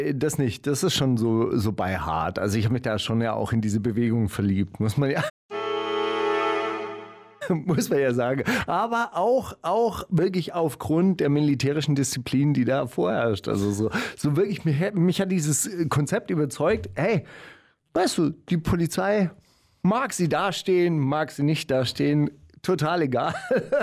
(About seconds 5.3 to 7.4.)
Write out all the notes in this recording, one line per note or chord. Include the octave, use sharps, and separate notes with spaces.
A2 F#3 A3 G#4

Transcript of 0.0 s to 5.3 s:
das nicht. Das ist schon so, so bei hart. Also ich habe mich da schon ja auch in diese Bewegung verliebt, muss man ja,